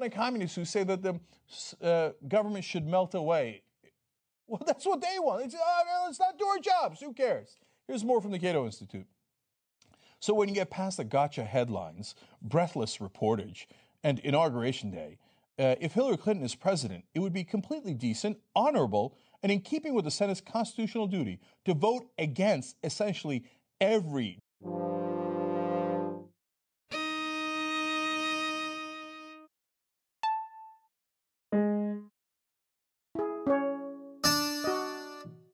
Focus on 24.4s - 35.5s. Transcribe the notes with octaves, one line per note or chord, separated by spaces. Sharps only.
G2 F3
D#4 D#5
A5
G#3
E4 G#4
C#4 C#5
D4 A5
F#4 D#5